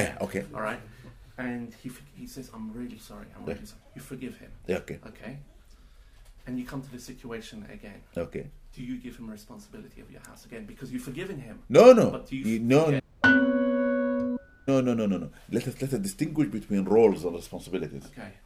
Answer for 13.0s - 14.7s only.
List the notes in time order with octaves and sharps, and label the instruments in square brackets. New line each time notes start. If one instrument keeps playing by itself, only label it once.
[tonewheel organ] B3 [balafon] C4 [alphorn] C#5 [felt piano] F#6